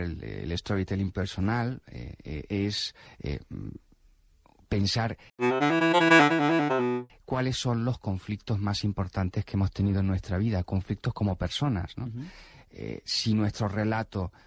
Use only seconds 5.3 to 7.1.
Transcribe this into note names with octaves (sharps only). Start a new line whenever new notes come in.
B2
C3
D3
E3
E3
F3
E3
E3
D3
E3
D3
E3
D3
C3
B2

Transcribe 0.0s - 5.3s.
el, el storytelling personal eh, eh, es pensar